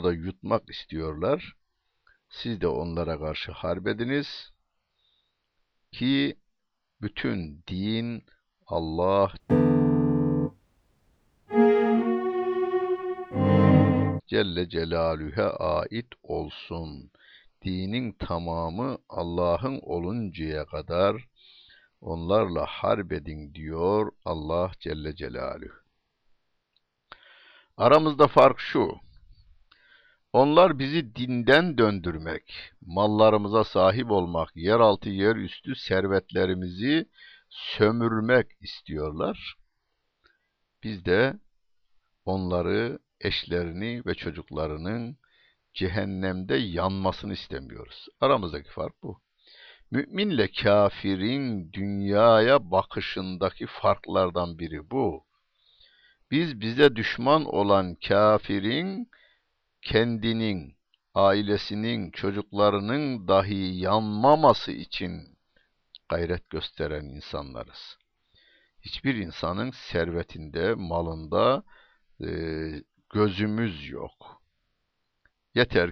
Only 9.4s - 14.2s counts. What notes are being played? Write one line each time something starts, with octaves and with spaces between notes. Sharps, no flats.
E2 D3 B3
A#3 G#4
F#4
G2 D3 D#3 C4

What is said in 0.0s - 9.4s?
da yutmak istiyorlar. Siz de onlara karşı harbediniz ki bütün din Allah